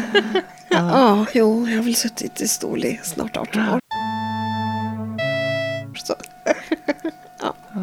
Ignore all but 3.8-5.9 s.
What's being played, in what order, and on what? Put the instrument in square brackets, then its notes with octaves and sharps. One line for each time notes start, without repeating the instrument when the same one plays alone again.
[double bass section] G#2 A3 [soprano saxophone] A5
[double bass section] A2 C#3 [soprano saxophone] E5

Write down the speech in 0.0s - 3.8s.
Ja, jo, jag har väl suttit i stol i snart 18 år.